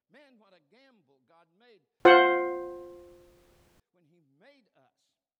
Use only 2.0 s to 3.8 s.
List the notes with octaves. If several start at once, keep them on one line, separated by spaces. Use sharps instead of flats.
F4 C5 F#5